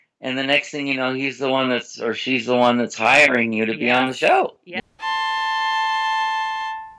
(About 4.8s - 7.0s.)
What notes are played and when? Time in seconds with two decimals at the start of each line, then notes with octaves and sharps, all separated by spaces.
5.00 A5 C6